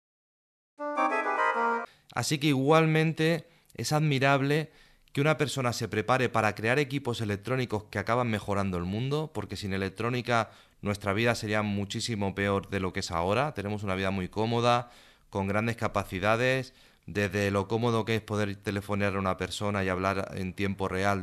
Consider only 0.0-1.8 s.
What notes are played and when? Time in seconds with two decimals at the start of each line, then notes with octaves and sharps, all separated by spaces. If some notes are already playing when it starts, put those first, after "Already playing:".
0.79 D4
0.97 C4 D#4 C#5 D6
1.11 G#4 A4 E5 G#5
1.25 G4 G#4 B4
1.37 A#4 C5 D#5 B5
1.55 A#3 A#4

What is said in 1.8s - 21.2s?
Así que igualmente es admirable que una persona se prepare para crear equipos electrónicos que acaban mejorando el mundo, porque sin electrónica nuestra vida sería muchísimo peor de lo que es ahora. Tenemos una vida muy cómoda, con grandes capacidades, desde lo cómodo que es poder telefonear a una persona y hablar en tiempo real